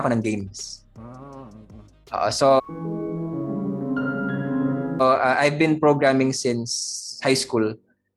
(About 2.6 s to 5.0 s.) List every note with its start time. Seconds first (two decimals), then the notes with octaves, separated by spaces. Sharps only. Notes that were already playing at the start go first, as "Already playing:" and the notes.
Already playing: C#6
2.69 E3
2.84 G#3
3.00 E3
3.17 E4
3.32 C#3
3.48 G3
3.65 C#3
3.81 C4
3.96 C#3 F6
4.13 G3
4.29 C#3 G#6
4.45 C4
4.61 C#3
4.76 E3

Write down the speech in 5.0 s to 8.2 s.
uh, I've been programming since high school.